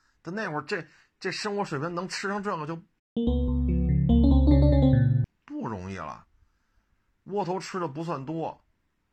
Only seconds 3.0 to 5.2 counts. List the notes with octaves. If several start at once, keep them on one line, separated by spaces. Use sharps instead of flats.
A#3
C#2 B3
C#2
F3
C#3
C#2 A#3
C#4
C#2 C4
D4
C#3 C#4
D4
C#3 C#4
C4
A#2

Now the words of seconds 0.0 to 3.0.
他那会儿这。这生活水平能吃上这个就